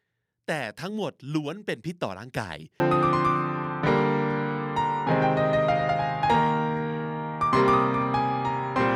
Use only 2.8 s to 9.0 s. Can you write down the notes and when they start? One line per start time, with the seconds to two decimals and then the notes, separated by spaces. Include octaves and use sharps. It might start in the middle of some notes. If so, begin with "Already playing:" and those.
Already playing: D3 F3 C4
2.91 D#6
3.03 D6
3.13 C6
3.25 D6
3.83 D3 G3 A#3
4.76 A#5
5.07 C3 D#3 G#3 C4 G#5
5.22 G5
5.37 D#5
5.53 D#5
5.68 F5
5.79 D#5
5.89 F5
5.99 G#5
6.23 G#5
6.30 D#3 A#3 A#5
7.41 D6
7.53 C3 G3 A#3 C6
7.68 D6
7.73 D#6
7.94 D6
8.14 G#5
8.45 A#5
8.76 A#2 G3 C4 C6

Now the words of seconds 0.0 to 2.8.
แต่ทั้งหมดล้วนเป็นพิษต่อร่างกาย